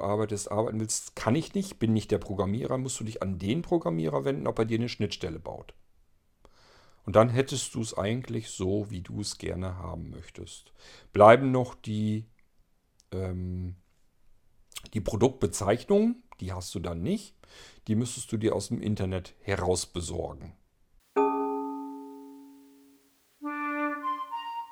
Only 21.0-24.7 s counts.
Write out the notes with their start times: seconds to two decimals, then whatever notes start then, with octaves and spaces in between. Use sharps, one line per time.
21.16 C#4 G#4 A5 D#6
23.41 D4
24.02 C6
24.31 A#5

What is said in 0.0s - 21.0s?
arbeitest, arbeiten willst, kann ich nicht, bin nicht der Programmierer, musst du dich an den Programmierer wenden, ob er dir eine Schnittstelle baut. Und dann hättest du es eigentlich so, wie du es gerne haben möchtest. Bleiben noch die, ähm, die Produktbezeichnungen, die hast du dann nicht. Die müsstest du dir aus dem Internet heraus besorgen.